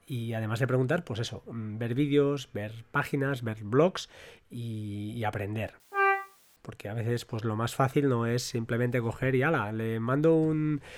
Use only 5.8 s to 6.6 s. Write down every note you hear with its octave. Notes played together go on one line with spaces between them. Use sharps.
G4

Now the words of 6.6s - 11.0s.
porque a veces pues lo más fácil no es simplemente coger y ala, le mando un,